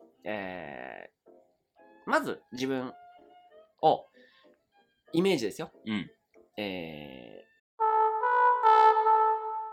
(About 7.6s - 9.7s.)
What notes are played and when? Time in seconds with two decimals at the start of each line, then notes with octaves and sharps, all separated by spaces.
7.80 A4
8.22 B4
8.63 A4
9.05 A4